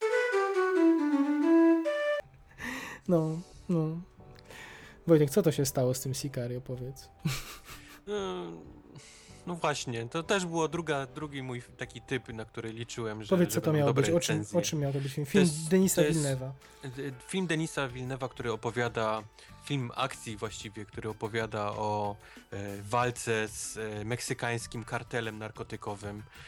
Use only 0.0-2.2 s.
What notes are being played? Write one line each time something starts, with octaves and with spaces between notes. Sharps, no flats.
A4
B4
G4
F#4
E4
D4
C#4
D4
E4
D5